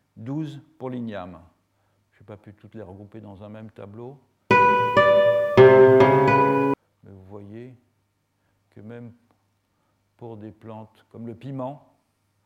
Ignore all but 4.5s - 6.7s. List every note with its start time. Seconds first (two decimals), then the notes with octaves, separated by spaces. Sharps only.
4.51 B4
4.97 D5
5.57 C3
6.00 C#3
6.28 B4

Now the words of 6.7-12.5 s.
mais vous voyez que même pour des plantes comme le piment,